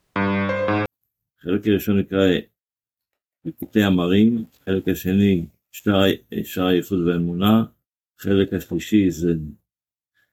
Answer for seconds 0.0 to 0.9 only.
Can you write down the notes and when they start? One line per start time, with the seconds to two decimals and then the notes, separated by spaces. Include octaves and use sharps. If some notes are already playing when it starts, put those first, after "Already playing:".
0.16 G2
0.49 C5
0.68 G#2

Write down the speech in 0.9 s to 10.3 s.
החלק הראשון נקרא ליקוטי המרים, החלק השני שער הייחוד והאמונה, החלק השלישי זה